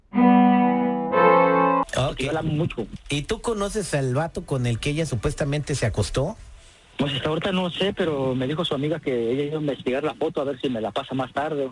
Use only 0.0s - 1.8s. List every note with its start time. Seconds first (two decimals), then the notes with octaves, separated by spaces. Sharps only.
0.13 G3 B3
0.57 E3
1.11 F3 C#4 A4 B4 C5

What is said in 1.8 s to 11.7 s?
Porque Ok. yo la amo mucho. ¿Y tú conoces al vato con el que ella supuestamente se acostó? Pues hasta ahorita no sé, pero me dijo su amiga que ella iba a investigar la foto a ver si me la pasa más tarde.